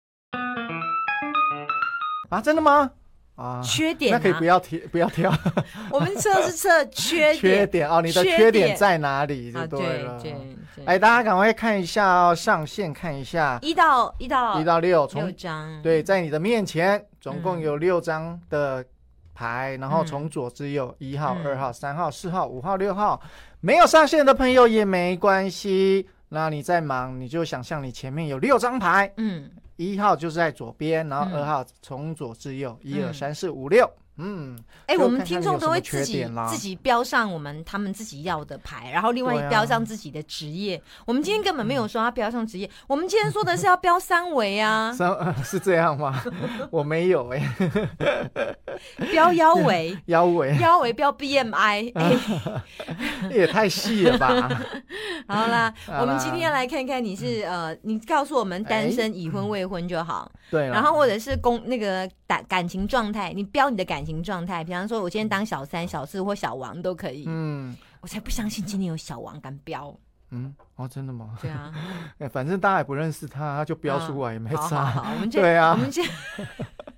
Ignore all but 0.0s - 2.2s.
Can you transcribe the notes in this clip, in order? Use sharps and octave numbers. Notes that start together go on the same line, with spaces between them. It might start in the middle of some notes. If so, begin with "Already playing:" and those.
B3
A#3
E3
E6
G#5
D4
D#6
D3
E6
F6
D#6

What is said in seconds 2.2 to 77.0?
啊，真的吗？啊，缺点那可以啊不要提， 不要挑我们测是测缺 缺点点哦，你的缺缺点点在哪里就啊，对了。对对对。哎，大家赶快看一下哦，上线看一下，一到一到一到六，六从张，对，在你的面前总共嗯有六张的牌，然后嗯。从左至右，一号、嗯。二号、三号、四号、五号、六号，没有上线的朋友也没关系。那你在忙，你就想象你前面有六张牌，嗯，一号就是在左边，然后嗯。二号从左至右，一二嗯。三四五六，嗯，哎、就我们听众都会自己自己标上我们他们自己要的牌，然后另外标上自己的职业。我们今天根本没有说要标上职业，我们今天说的是要标三围啊，三、呃 是这样吗？我没有哎、标腰围。腰围。腰围标 BMI，哎、也太细了吧？好啦，好啦。我们今天要来看看你是呃，你告诉我们单身、已婚、未婚就好，对，然后或者是公那个感感情状态，你标你的感情状态，比方说我今天当小三、小四或小王都可以。嗯我才不相信今天有小王敢标，嗯，哦，真的吗？对啊，哎反正大家也不认识他，他就标出来也没好好差。好，我们这 对啊我们这。